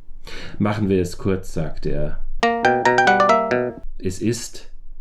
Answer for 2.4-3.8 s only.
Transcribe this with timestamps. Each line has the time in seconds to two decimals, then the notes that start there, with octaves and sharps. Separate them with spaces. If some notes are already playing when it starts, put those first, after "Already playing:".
2.43 A#3 A#5
2.65 B2 G5
2.85 B2 A#5
2.98 G5
3.07 G3 F#5
3.20 D5
3.29 A#3 E5
3.51 B2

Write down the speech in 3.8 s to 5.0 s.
Es ist